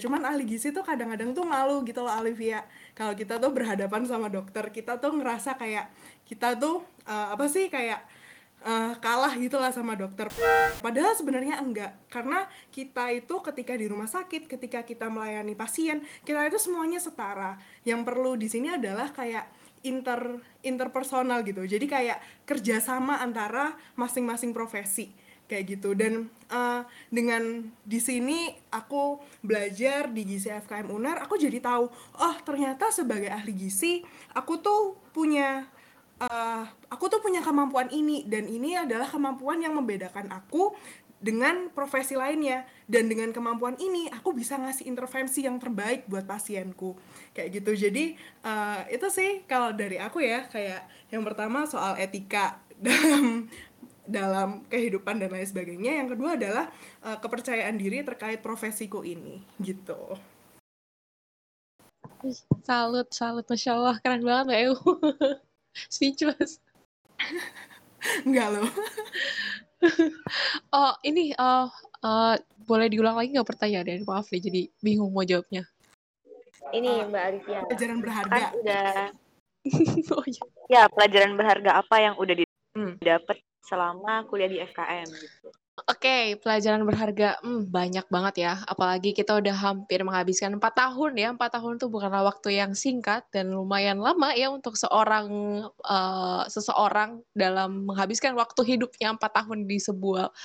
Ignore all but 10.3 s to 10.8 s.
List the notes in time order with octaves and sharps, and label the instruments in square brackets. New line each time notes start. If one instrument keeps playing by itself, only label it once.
[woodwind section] A#4
E5
G5